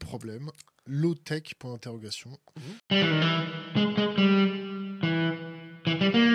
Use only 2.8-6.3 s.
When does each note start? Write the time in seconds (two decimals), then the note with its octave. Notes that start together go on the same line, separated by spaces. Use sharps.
2.91 G3
3.02 E3
3.11 D#3
3.22 E3
3.76 G#3
3.97 G#3
4.18 G3
5.03 E3
5.87 E3
6.01 G3
6.14 A#3